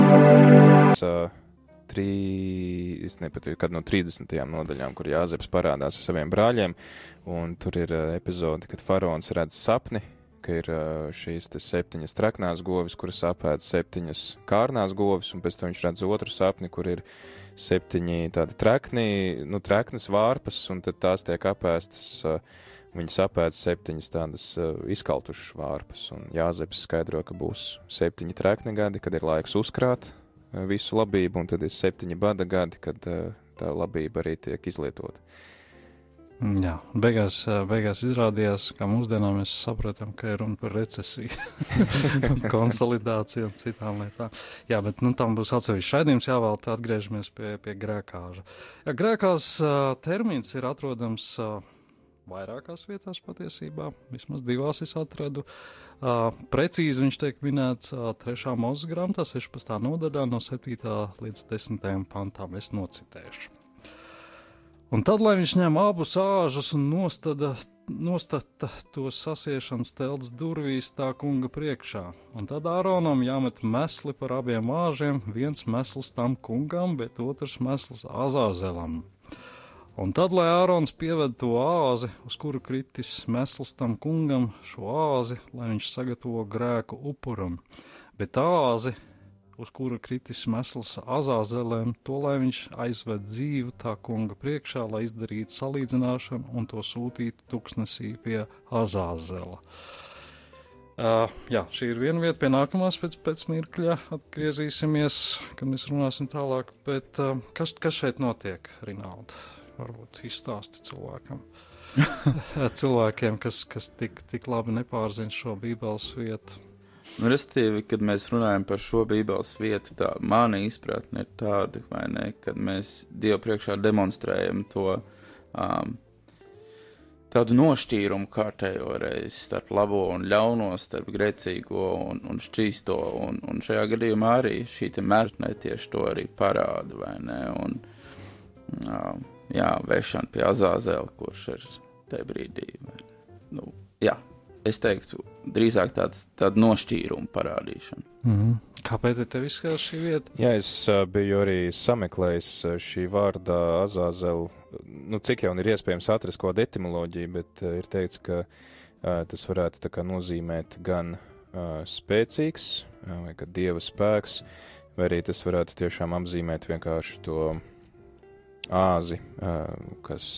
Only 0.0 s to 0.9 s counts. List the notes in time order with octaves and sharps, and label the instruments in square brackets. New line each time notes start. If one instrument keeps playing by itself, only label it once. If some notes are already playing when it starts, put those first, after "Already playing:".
Already playing: [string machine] D3 G3 B3 D4